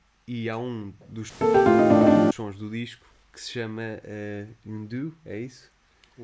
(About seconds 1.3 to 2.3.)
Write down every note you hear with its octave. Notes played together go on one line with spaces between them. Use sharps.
A#3 A4
G4
A2 F4
D#4
A2 D4
D#4
D4
F3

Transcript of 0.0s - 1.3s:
e há um dos